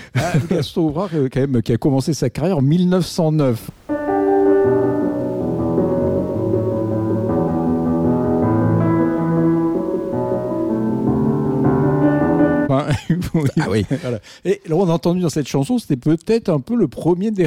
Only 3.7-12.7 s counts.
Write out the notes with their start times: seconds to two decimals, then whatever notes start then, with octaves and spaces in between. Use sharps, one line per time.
3.89 D4
4.08 G4
4.27 G4
4.45 D4
4.64 B2
4.83 B2
5.02 F#3
5.21 B2
5.40 E2
5.59 E2
5.78 F#3
5.97 F#1
6.16 F#3
6.34 A2
6.53 F#3
6.72 A2
6.91 A2
7.10 F#3
7.29 E2
7.48 E2
7.67 E2
7.86 E2
8.04 B2
8.24 E2
8.42 A2
8.62 E3
8.80 E4
8.99 B3
9.18 E3
9.37 E4
9.56 E4
9.75 F#3
9.94 F#3
10.12 B2
10.31 F#3
10.50 E4
10.69 A3
10.89 C3
11.07 D2
11.26 A3
11.45 C3
11.64 D2
11.83 D4
12.02 D4
12.21 E2
12.39 D4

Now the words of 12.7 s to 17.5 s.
hein. Ah oui. Voilà. Et là, on a entendu dans cette chanson, c'était peut-être un peu le premier des